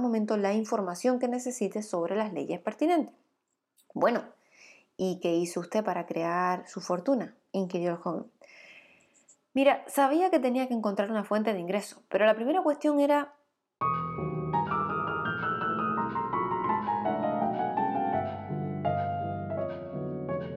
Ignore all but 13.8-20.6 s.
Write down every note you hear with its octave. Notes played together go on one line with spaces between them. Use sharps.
E1 C#6 D#6
D#2 D#3 F#3
G2 G#5 A#5
F6
D6 E6
E3 G3 D#6 F6
D#6 F6
A#1 F6 G6
E6 F#6
A2 E3 E6 F#6
D#6 F6
C2 A#5 C6
A#5 C6
A#2 F#3 B5 C#6
A#5 C6
C6
G#2 A5 B5
G#5 A#5
E3 A3 D4 E5 F#5
D#5 F5
B1 F5 G5
F#5 G#5
B2 G#3 C#4 G5 A5
F5 G5
G1 E5 F#5
G2 D3 F3
G1 D#5 F5
G2 E3
E5
F2 C#5 D#5
D3 F#3 B3 E4
F1 C#5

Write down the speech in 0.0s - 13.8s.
momento la información que necesite sobre las leyes pertinentes. Bueno, ¿y qué hizo usted para crear su fortuna? inquirió el joven. Mira, sabía que tenía que encontrar una fuente de ingreso, pero la primera cuestión era